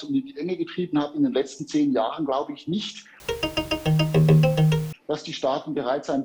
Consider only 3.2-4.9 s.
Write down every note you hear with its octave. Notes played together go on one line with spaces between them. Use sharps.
A#4
D#4
D#4
D#4
D#3
D#4
D#2
D#2
C4
D#3
A#4